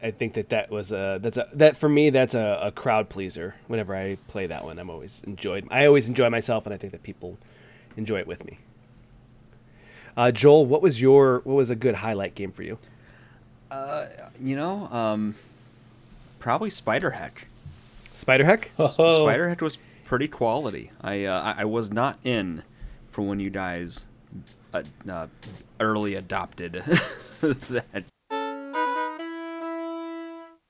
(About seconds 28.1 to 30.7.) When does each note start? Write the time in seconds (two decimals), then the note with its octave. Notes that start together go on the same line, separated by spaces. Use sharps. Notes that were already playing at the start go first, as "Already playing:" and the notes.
28.31 C#4 A4
28.74 D#4 B4
28.85 C#4
28.95 D#4
29.18 E4
29.61 E4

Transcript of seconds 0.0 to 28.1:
I think that that was a that's a that for me that's a, a crowd pleaser. Whenever I play that one, I'm always enjoyed. I always enjoy myself, and I think that people enjoy it with me. Uh, Joel, what was your what was a good highlight game for you? You know, um, probably Spiderheck. Spiderheck. Oh. Spiderheck was pretty quality. I, uh, I I was not in for when you guys uh, uh, early adopted that